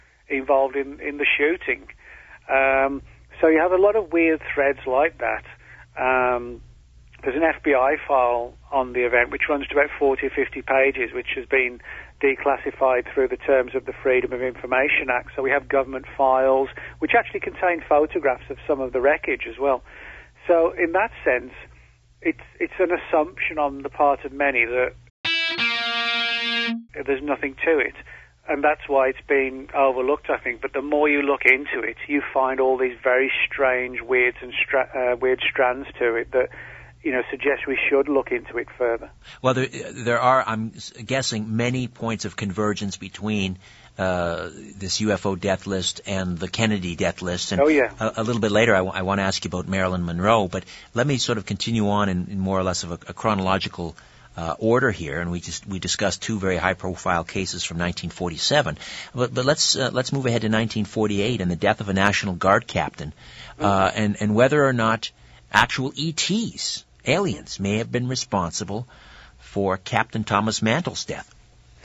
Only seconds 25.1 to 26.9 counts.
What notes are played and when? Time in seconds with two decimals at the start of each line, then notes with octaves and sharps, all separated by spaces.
25.26 E4
25.60 A#3